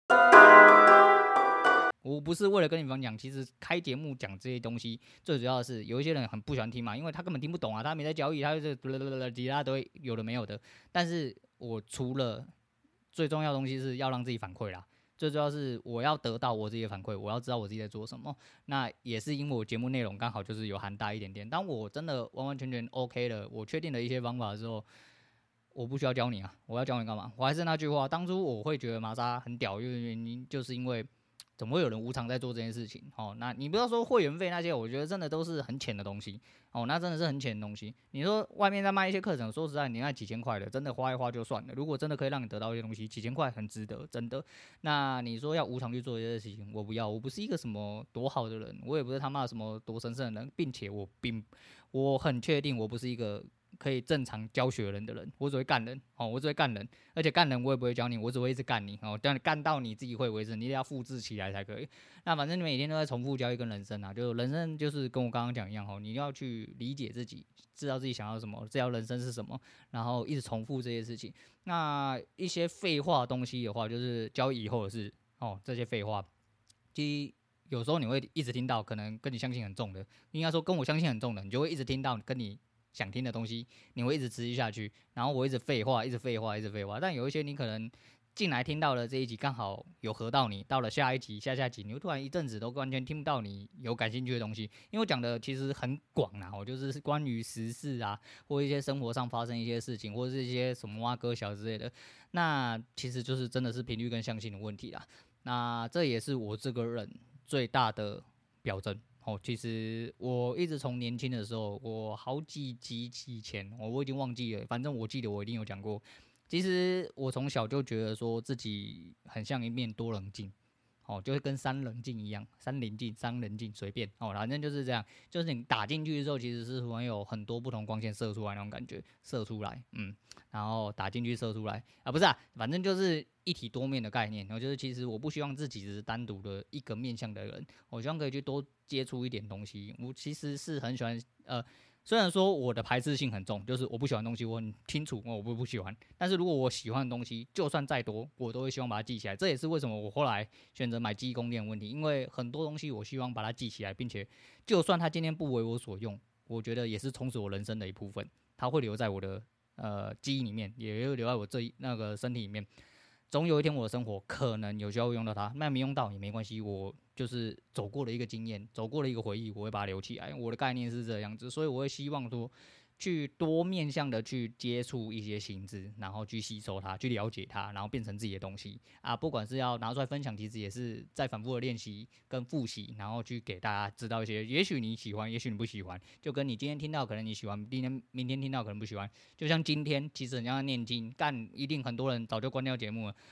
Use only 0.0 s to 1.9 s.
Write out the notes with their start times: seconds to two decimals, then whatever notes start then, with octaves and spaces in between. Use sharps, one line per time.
0.10 B3 F5
0.32 G#3 D#4 E4 G4
0.68 D6
0.87 G4
1.36 D6
1.64 F#5 D6